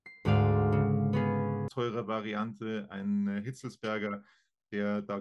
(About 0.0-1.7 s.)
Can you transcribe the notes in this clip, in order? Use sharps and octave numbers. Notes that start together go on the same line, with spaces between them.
C7
D2 G#2 G#3 D5 F5
C#3
B3 C#4 G#4